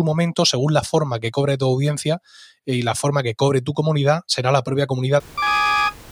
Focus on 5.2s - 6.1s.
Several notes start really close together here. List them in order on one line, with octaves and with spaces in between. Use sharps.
D6 G#5 D#6